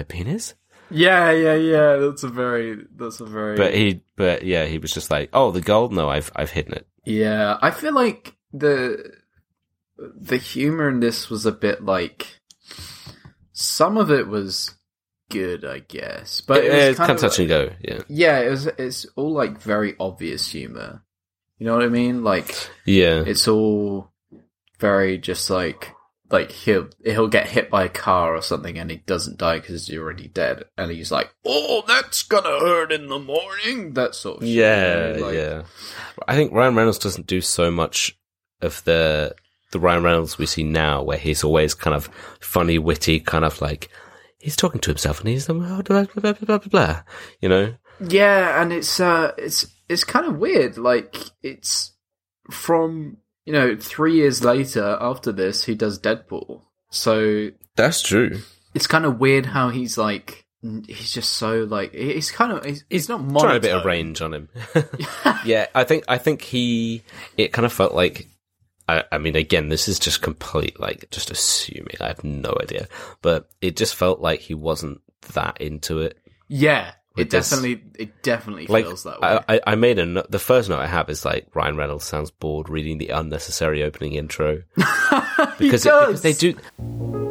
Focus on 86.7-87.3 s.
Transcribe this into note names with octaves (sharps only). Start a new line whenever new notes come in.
A#1
A#2 A#3 C#4
G#4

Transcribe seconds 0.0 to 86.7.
penis?" Yeah, yeah, yeah. That's a very that's a very But he, but yeah, he was just like, "Oh, the gold? No, I've I've hidden it." Yeah, I feel like the the humor in this was a bit like some of it was good, I guess, but it yeah, was it's kind, of touch and go. Yeah, Yeah, it was. It's all like very obvious humor. You know what I mean? Like yeah, it's all very just like like he'll he'll get hit by a car or something and he doesn't die because he's already dead, and he's like, "Oh, that's gonna hurt in the morning." That sort of shit, yeah, know, like- yeah. I think Ryan Reynolds doesn't do so much of the the Ryan Reynolds we see now, where he's always kind of funny, witty, kind of like he's talking to himself and he's blah blah blah blah blah blah, blah you know. Yeah, and it's uh it's it's kind of weird. Like it's from you know three years later after this he does Deadpool, so That's true. it's kind of weird how he's like he's just so like he's kind of he's, he's not Trying a bit of range on him. yeah, I think I think he it kind of felt like I, I mean again this is just complete like just assuming I have no idea. But it just felt like he wasn't that into it. Yeah, it, It does- definitely it definitely like feels that way. I, I made a the first note I have is like Ryan Reynolds sounds bored reading the unnecessary opening intro because, he it, does. because they do